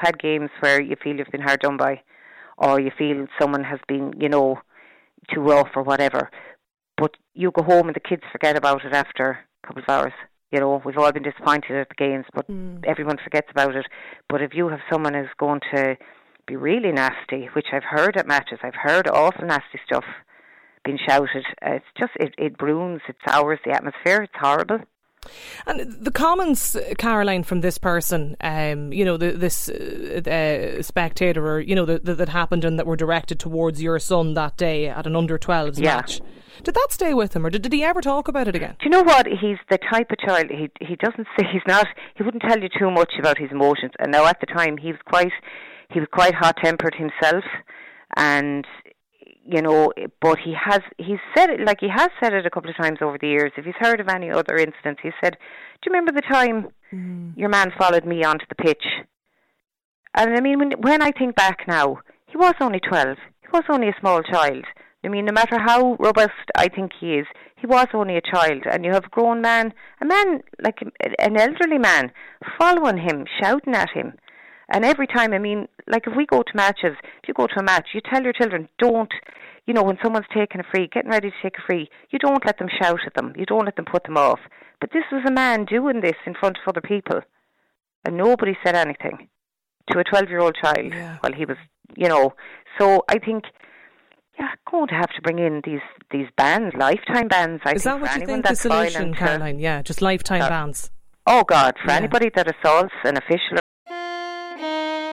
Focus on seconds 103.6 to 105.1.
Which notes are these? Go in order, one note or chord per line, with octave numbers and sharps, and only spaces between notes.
F4
D#4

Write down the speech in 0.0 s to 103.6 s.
had games where you feel you've been hard done by, or you feel someone has been, you know, too rough or whatever. But you go home and the kids forget about it after a couple of hours. You know, we've all been disappointed at the games, but mm. everyone forgets about it. But if you have someone who's going to be really nasty, which I've heard at matches, I've heard awful nasty stuff being shouted. Uh, it's just it, it ruins, it sours the atmosphere. It's horrible. And the comments, Caroline, from this person, um, you know, the, this uh, uh, spectator, or you know, the, the, that happened and that were directed towards your son that day at an under 12s yeah. match. Did that stay with him, or did, did he ever talk about it again? Do you know what? He's the type of child. He he doesn't say he's not. He wouldn't tell you too much about his emotions. And now at the time, he was quite he was quite hot tempered himself, and you know, but he has he's said it like he has said it a couple of times over the years. If he's heard of any other incidents, he said, "Do you remember the time mm. your man followed me onto the pitch?" And I mean, when when I think back now, he was only twelve. He was only a small child. I mean, no matter how robust I think he is, he was only a child. And you have a grown man, a man like an elderly man, following him, shouting at him. And every time, I mean, like if we go to matches, if you go to a match, you tell your children, don't, you know, when someone's taking a free, getting ready to take a free, you don't let them shout at them. You don't let them put them off. But this was a man doing this in front of other people. And nobody said anything to a 12 year old child yeah. while he was, you know. So I think, yeah, going to have to bring in these these bans, lifetime bans. I Is think, that what you think the solution, Caroline? Yeah, just lifetime bans. Oh God, for yeah. anybody that assaults an official